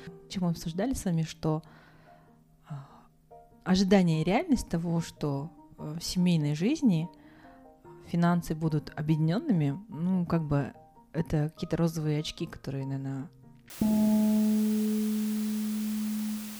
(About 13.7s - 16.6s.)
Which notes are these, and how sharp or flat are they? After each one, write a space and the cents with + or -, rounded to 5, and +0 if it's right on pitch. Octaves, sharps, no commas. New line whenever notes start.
A3 -45